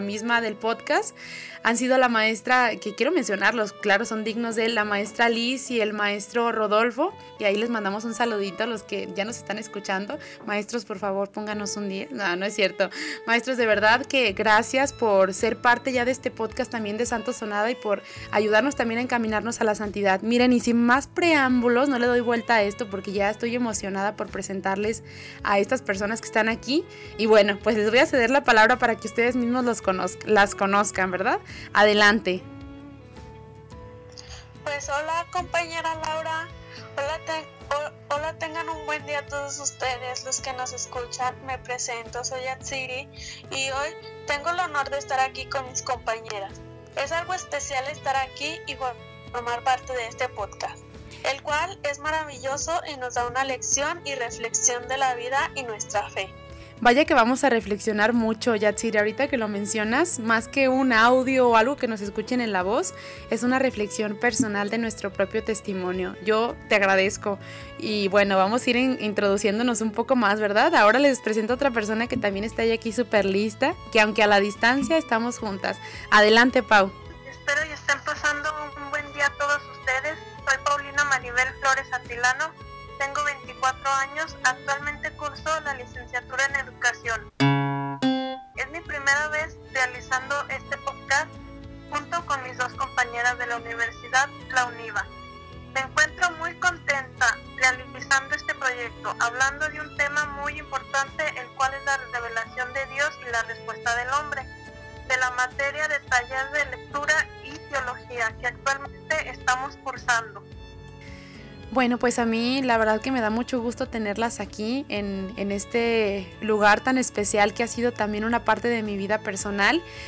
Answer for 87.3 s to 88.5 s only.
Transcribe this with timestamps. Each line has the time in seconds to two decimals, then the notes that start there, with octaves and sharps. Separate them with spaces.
87.40 C#3
88.02 C4